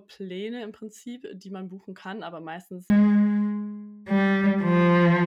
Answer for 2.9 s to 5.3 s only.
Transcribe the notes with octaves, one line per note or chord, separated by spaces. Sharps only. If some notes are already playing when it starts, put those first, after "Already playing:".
Already playing: G#3
G3
F3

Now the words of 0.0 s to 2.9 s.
Pläne im Prinzip, die man buchen kann, aber meistens,